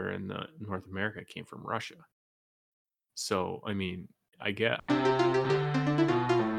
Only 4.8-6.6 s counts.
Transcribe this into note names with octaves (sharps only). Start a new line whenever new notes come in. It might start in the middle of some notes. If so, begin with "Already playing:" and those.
C3 D4
G4
F4
G4
C3
D3 G4
C4
D4
E4
B2 F4
F4
A2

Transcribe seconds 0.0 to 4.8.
are in the North America came from Russia. So, I mean, I get